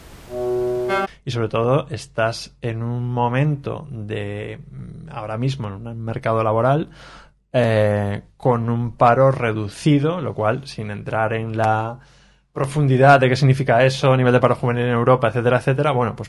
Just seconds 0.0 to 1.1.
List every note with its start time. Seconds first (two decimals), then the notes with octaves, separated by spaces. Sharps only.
0.27 B2
0.89 G3